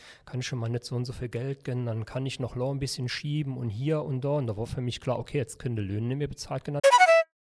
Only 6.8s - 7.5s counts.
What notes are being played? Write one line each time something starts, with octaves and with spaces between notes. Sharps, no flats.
C#5
B5
F#5
E5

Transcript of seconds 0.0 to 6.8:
kann ich schon mal nicht so und so viel Geld gönnen, dann kann ich noch ein bisschen schieben und hier und da. Und da war für mich klar, okay, jetzt können die Löhne nicht mehr bezahlt, genau